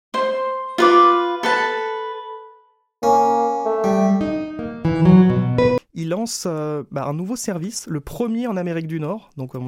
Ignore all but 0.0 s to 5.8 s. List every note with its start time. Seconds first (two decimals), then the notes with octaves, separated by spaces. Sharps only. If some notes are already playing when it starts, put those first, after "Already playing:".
0.14 C5 C6
0.78 F4 B4 D6
1.43 A4 B4 A5
3.03 A#3 C#4
3.66 A3
3.84 G3
4.21 D#4
4.59 A#3
4.85 E3
5.05 F#3
5.30 B2
5.58 B4